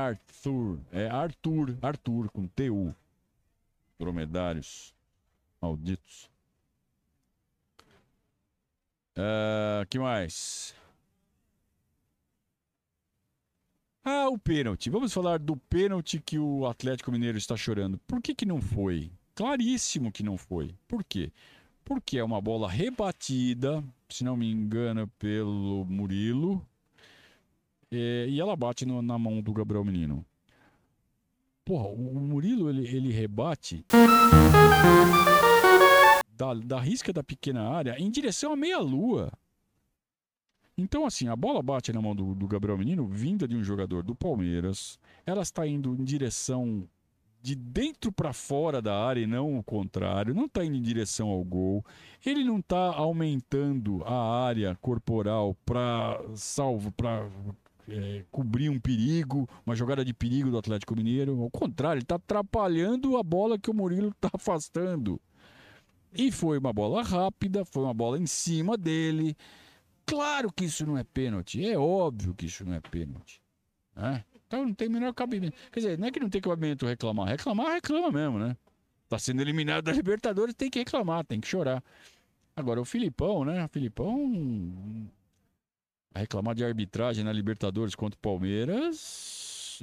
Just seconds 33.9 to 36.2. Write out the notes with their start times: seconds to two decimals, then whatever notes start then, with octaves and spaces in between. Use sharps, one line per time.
33.93 A#3
34.08 E6
34.32 D#2
34.54 G#4
34.72 G5
34.84 F3
35.13 D6
35.27 D5
35.43 A#4
35.64 F#4
35.80 C#5
36.03 A5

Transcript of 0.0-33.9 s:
Arthur. É Arthur. Arthur com TU. Dromedários. Malditos. Uh, que mais? Ah, o pênalti. Vamos falar do pênalti que o Atlético Mineiro está chorando. Por que, que não foi? Claríssimo que não foi. Por quê? Porque é uma bola rebatida, se não me engano, pelo Murilo. É, e ela bate no, na mão do Gabriel Menino. Porra, o Murilo ele, ele rebate